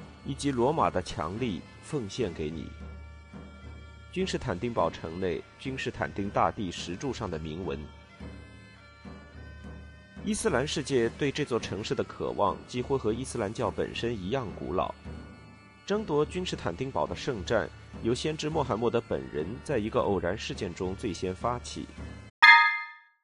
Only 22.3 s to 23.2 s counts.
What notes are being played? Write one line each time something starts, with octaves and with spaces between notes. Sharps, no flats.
A#5 D#6 G#6 A6 C7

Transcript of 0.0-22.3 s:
以及罗马的强力奉献给你。君士坦丁堡城内，君士坦丁大帝石柱上的铭文。伊斯兰世界对这座城市的渴望，几乎和伊斯兰教本身一样古老。争夺君士坦丁堡的圣战，由先知穆罕默德本人在一个偶然事件中最先发起。